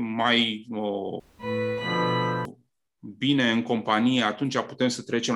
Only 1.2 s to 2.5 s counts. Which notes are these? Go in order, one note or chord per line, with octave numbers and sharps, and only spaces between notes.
A2 B4
B2 D3 F3 B5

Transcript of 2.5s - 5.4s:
bine în companie, atunci putem să trecem